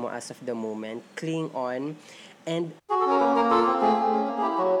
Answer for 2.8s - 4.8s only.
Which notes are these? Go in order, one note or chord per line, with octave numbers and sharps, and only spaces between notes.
F#4 G#4
A4
C#4 A#4
A#3 B4
A#3 A#4
F4 A4
C4
A3 G#4
A3
C#4
A#3
G#4
E4 G4
F#3 F#4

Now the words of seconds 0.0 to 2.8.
mo as of the moment. Cling on and